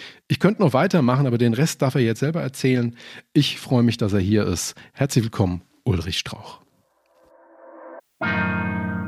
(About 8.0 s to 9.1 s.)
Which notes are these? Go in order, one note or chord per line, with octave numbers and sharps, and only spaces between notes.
F#2 A2 C3 D#3 F3 D#4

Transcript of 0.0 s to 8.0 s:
Ich könnte noch weitermachen, aber den Rest darf er jetzt selber erzählen. Ich freue mich, dass er hier ist. Herzlich willkommen, Ulrich Strauch.